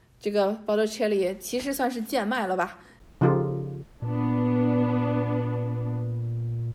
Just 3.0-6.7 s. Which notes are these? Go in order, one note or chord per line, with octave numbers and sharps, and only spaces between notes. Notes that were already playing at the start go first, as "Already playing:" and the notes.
C#3 F3 D#4 F4 G4 A4
A#2 B3 D4